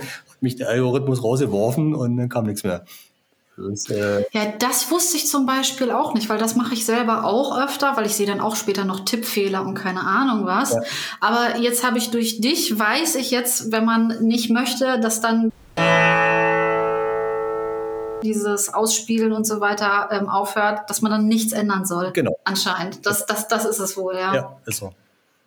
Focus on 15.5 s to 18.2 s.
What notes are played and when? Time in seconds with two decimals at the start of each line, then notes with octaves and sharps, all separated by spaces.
15.77 A2 E3